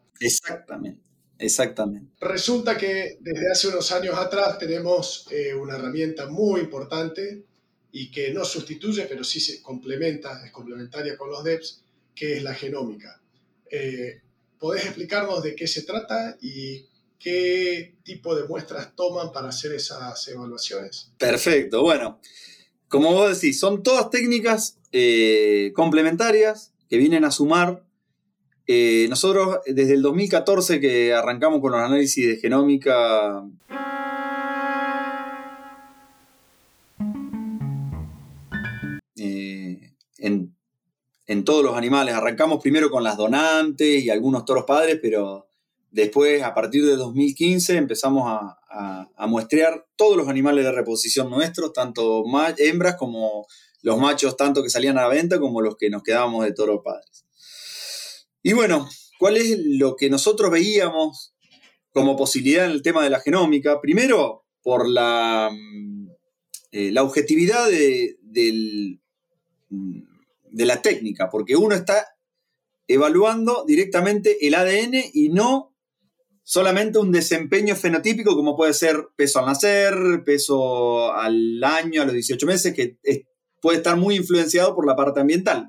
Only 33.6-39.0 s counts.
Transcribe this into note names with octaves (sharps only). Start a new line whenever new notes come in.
C4 C#4
G#3
C#4
A3
C#3
D#2
D2 G3 G#3 F#6 A6
A#2 F#6 G#6 D7
C#3 G#3 D4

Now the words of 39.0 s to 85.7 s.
eh, en, todos los animales, arrancamos primero con las donantes y algunos toros padres, pero después, a partir de 2015, empezamos a, muestrear todos los animales de reposición nuestros, tanto hembras como los machos, tanto que salían a la venta como los que nos quedábamos de toros padres. Y bueno, ¿cuál es lo que nosotros veíamos como posibilidad en el tema de la genómica. Primero, por la, mm, eh, la objetividad de, mm, de la técnica, porque uno está evaluando directamente el ADN y no solamente un desempeño fenotípico como puede ser peso al nacer, peso al año, a los 18 meses, que puede estar muy influenciado por la parte ambiental.